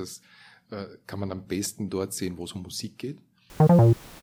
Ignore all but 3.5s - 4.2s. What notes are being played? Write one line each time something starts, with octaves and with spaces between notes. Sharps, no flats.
D#3
F3
A#2